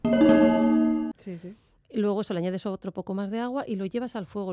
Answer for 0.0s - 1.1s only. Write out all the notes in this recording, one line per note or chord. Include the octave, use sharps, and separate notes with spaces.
A#3
C#5
D#4
A#3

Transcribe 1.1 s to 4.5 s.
Sí, sí. Luego eso le añades otro poco más de agua y lo llevas al fuego.